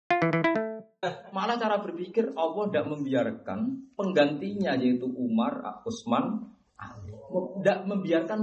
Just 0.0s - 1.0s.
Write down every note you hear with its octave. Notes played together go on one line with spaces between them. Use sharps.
F4
E3
E3
E4
A3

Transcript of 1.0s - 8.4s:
Malah cara berpikir Allah tidak membiarkan penggantinya yaitu Umar, Utsman. Tidak membiarkan